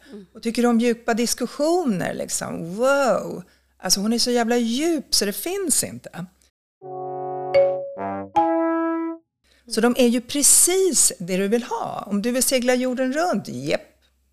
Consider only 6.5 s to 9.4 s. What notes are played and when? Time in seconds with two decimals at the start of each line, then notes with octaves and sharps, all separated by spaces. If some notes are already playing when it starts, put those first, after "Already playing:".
6.83 C#3 F#4
7.54 C#5
7.98 G2
8.36 E4 G#5